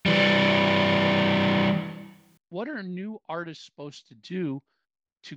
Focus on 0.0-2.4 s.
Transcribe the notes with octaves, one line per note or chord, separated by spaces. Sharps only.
E3 G3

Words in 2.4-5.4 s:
what are new artists supposed to do to